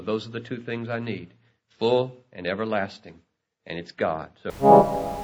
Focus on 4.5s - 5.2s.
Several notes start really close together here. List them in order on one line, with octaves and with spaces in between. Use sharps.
C#3 G#3 E3 G3